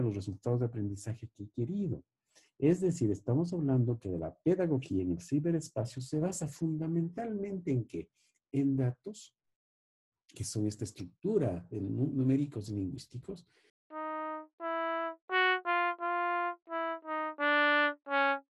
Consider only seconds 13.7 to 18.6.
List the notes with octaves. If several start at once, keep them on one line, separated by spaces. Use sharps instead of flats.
D#4
E4
F#4
F4
F4
E4
D#4
D4
C#4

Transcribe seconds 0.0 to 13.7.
los resultados de aprendizaje que he querido. Es decir, estamos hablando que la pedagogía en el ciberespacio se basa fundamentalmente en qué? En datos, que son esta estructura de numéricos y lingüísticos,